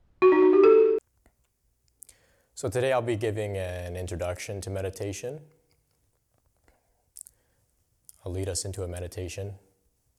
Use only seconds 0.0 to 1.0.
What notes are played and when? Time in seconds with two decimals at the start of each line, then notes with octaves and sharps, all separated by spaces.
0.22 F#4
0.32 D#4
0.42 D#4
0.53 G4
0.64 A4